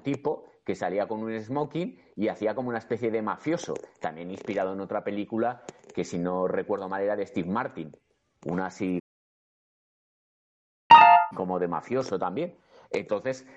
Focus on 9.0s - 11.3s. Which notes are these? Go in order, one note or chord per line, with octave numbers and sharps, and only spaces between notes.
F5 A5 A#5 D#6